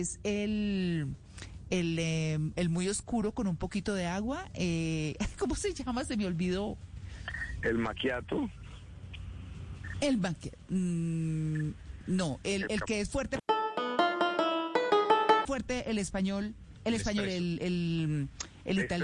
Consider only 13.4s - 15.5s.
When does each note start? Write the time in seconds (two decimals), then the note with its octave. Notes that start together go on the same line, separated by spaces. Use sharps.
13.49 A4
13.77 B3
13.99 F4
14.21 F4
14.39 E4
14.75 B4
14.92 G#4
15.10 A4
15.29 A4